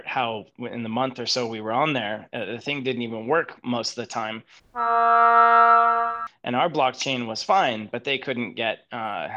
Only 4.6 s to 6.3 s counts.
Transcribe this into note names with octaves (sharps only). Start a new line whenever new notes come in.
A#3 E6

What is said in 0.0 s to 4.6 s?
How in the month or so we were on there, the thing didn't even work most of the time,